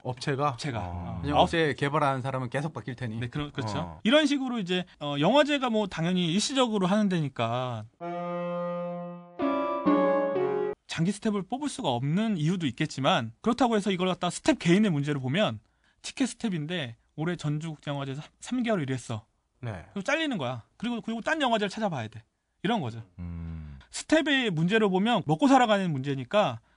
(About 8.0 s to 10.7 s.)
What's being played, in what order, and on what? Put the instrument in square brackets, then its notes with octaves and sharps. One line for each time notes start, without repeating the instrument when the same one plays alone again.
[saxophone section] F3
[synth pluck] C#4 F4 [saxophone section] E4 D5
[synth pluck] F#3 D4 [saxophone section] G#3 C#5
[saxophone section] C#3 [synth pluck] F#4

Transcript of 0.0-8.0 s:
업체가? 업체가. 아. 어. 어제 개발하는 사람은 계속 바뀔 테니. 네, 그런, 그렇죠. 어. 이런 식으로 이제, 어, 영화제가 뭐 당연히 일시적으로 하는 데니까